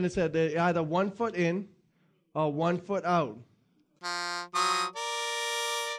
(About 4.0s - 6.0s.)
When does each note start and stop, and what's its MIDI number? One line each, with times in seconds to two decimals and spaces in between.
4.04 4.41 53
4.55 4.85 53
4.55 4.85 54
4.55 4.85 87
4.96 5.95 70
4.96 5.95 74